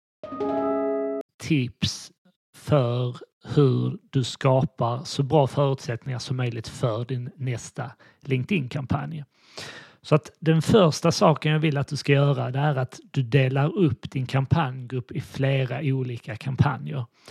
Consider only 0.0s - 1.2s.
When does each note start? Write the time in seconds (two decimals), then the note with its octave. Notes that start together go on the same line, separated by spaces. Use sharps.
0.24 D#5
0.32 C#4
0.40 G#4
0.49 E5
0.57 G#4